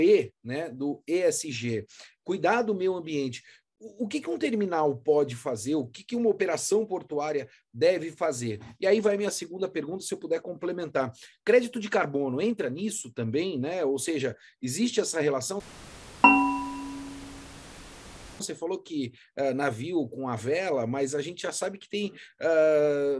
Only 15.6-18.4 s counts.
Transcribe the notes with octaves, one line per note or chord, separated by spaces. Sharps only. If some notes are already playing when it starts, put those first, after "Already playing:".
C#4 B5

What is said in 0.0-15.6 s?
E, né, do ESG, cuidar do meio ambiente o que, que um terminal pode fazer, o que, que uma operação portuária deve fazer? E aí vai minha segunda pergunta, se eu puder complementar. Crédito de carbono entra nisso também, né? Ou seja, existe essa relação?